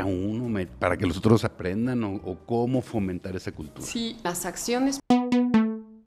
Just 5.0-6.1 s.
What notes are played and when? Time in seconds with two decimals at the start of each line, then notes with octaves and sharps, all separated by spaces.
5.10 B3
5.32 B3
5.54 A3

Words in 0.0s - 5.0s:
uno para que los otros aprendan o, cómo fomentar esa cultura? Sí, las acciones